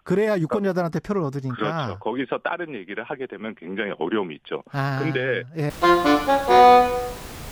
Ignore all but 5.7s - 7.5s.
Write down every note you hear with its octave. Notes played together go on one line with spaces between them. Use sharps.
F3 F4
D3 D4
C#4
F#3 B3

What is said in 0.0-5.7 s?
그래야 유권자들한테 표를 얻으니까. 그렇죠. 거기서 다른 얘기를 하게 되면 굉장히 어려움이 있죠. 아, 근데 예.